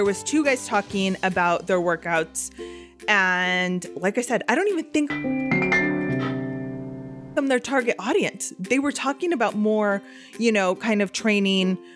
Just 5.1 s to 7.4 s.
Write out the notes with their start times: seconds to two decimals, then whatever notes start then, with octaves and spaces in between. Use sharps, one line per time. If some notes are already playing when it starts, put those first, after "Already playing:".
Already playing: D3 B6 D7
5.24 C4
5.51 F#3 C7
5.62 D7
5.72 A6 C7
5.80 D3
6.08 C3